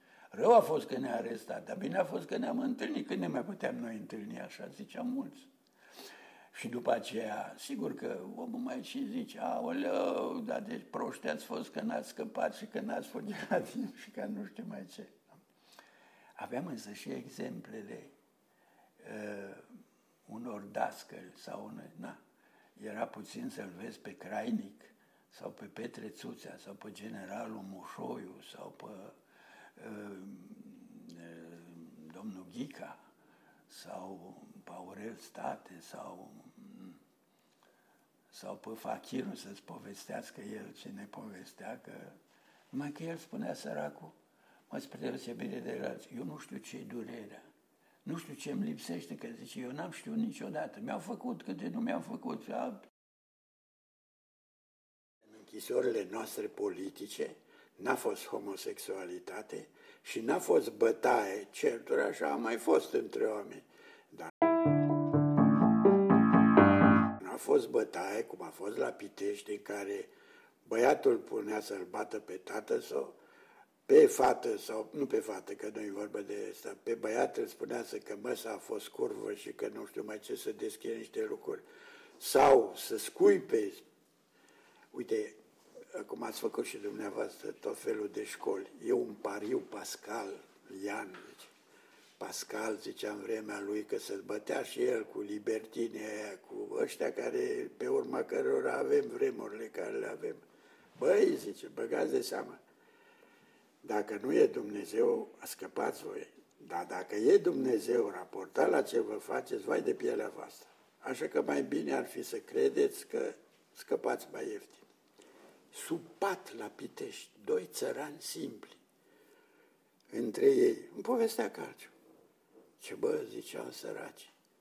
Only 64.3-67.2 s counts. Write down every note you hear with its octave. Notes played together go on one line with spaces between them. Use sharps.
E4
D3
E4
D3
A1
A1
G3
A1
A1
G2
A1